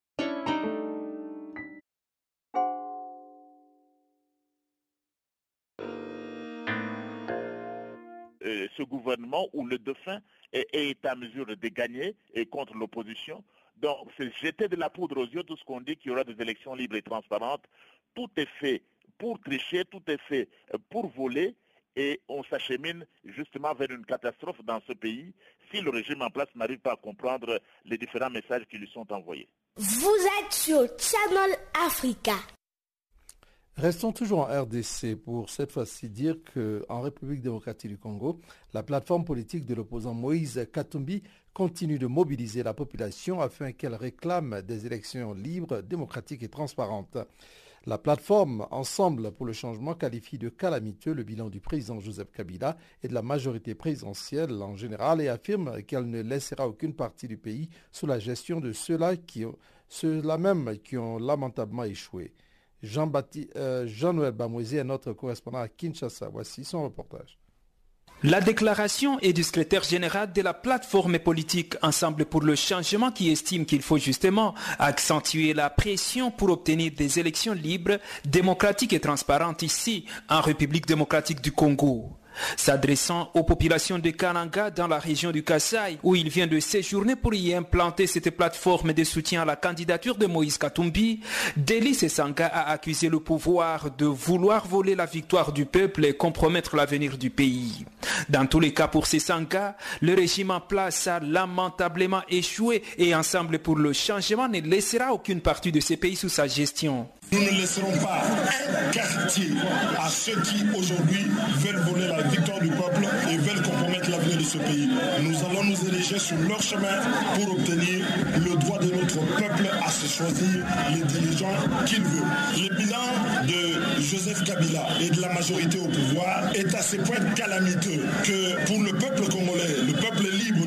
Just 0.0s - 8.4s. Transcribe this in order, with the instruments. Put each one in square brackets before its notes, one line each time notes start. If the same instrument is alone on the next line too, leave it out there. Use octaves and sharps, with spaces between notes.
[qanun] C#4 E4 C#6 [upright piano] D4
[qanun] G3 D4 D#4 [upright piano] A#5
[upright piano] A3
B6
[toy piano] D4 F#4 G#4 C5 F#5 C6
[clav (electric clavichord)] G1 [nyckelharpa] A#3 D#4
[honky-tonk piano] A2 [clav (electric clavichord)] B3 C4 D4
[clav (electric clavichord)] A#1 [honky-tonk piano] F4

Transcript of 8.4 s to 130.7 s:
euh, ce gouvernement ou le dauphin est, est à mesure de gagner et contre l'opposition. Donc, c'est jeter de la poudre aux yeux tout ce qu'on dit qu'il y aura des élections libres et transparentes tout est fait pour tricher, tout est fait pour voler et on s'achemine justement vers une catastrophe dans ce pays si le régime en place n'arrive pas à comprendre les différents messages qui lui sont envoyés. Vous êtes sur Channel Africa. Restons toujours en RDC pour cette fois-ci dire qu'en République démocratique du Congo, la plateforme politique de l'opposant Moïse Katumbi continue de mobiliser la population afin qu'elle réclame des élections libres, démocratiques et transparentes. La plateforme Ensemble pour le changement qualifie de calamiteux le bilan du président Joseph Kabila et de la majorité présidentielle en général et affirme qu'elle ne laissera aucune partie du pays sous la gestion de ceux-là qui ceux-là même qui ont lamentablement échoué. Euh, Jean-Noël Bamouzi est notre correspondant à Kinshasa. Voici son reportage. La déclaration est du secrétaire général de la plateforme politique Ensemble pour le changement qui estime qu'il faut justement accentuer la pression pour obtenir des élections libres, démocratiques et transparentes ici, en République démocratique du Congo. S'adressant aux populations de Kananga dans la région du Kassai, où il vient de séjourner pour y implanter cette plateforme de soutien à la candidature de Moïse Katumbi, Deli Sanga a accusé le pouvoir de vouloir voler la victoire du peuple et compromettre l'avenir du pays. Dans tous les cas pour Sanga, le régime en place a lamentablement échoué et Ensemble pour le changement ne laissera aucune partie de ces pays sous sa gestion. Nous ne laisserons pas un quartier à ceux qui aujourd'hui veulent voler la victoire du peuple et veulent l'avenir ce pays. Nous allons nous élever sur leur chemin pour obtenir le droit de notre peuple à se choisir les dirigeants qu'il veut. Le bilan de Joseph Kabila et de la majorité au pouvoir est à ce point calamiteux que pour le peuple congolais, le peuple libre